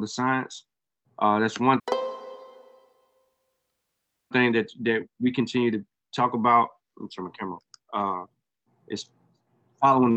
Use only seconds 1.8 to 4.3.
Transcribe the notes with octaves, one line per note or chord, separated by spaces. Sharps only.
B4 C5